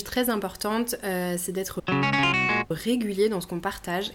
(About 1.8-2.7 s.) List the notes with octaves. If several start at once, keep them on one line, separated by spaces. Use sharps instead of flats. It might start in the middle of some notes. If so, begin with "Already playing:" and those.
C#3 F#3
C#2 C#4
C#4
C#3 F#3 F4
C2 F#4
A#2 G#3